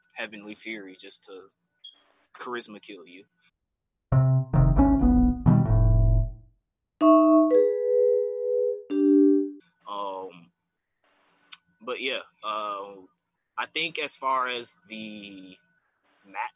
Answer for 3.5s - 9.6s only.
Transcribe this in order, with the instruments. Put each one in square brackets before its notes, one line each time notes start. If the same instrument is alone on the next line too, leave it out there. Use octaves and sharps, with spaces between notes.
[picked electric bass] C3
F1 C3 D#3
G#1 D2 D3 C#4
D1 G#1 B3
B2 D#3 F#3 G3
F1 A2
[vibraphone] D#4 E5 C#6
G#4 B4
D4 G4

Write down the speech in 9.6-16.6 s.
Um but yeah, uh, I think as far as the map